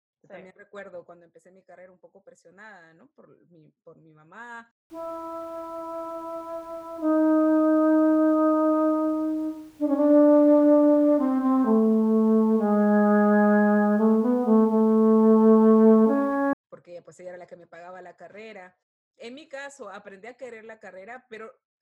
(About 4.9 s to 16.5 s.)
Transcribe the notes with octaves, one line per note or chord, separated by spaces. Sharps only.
E4
D#4
D4
C#4
D4
C4
C4
A3
G#3
A3
B3
A3
A3
C#4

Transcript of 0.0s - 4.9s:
también recuerdo cuando empecé mi carrera un poco presionada, ¿no? Por mi, por mi mamá,